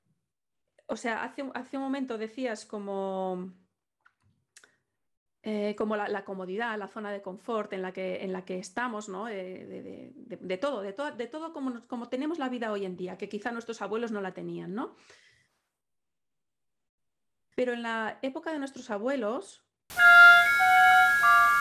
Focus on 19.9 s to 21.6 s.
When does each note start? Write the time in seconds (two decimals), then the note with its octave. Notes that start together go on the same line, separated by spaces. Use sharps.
19.99 F5 G#6
20.15 F6
20.31 F6
20.46 C#7
20.61 F#5 C#7
20.77 G#6
20.91 F6
21.08 G#6
21.23 F5 D6
21.39 D6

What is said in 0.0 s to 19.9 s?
O sea, hace, hace un momento decías como. Eh, como la, comodidad, la zona de confort en la que, en la que estamos, ¿no? De, todo, de, todo, de todo como, como tenemos la vida hoy en día, que quizá nuestros abuelos no la tenían, ¿no? Pero en la época de nuestros abuelos,